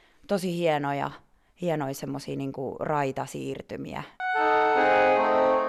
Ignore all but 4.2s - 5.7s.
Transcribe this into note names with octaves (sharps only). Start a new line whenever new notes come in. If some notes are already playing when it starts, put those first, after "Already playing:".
Already playing: F#5
D#4 A4
C4 D#4 G#4
A3 C4 D#4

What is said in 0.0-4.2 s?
tosi hienoja, hienoja semmoisia niinku raitasiirtymiä.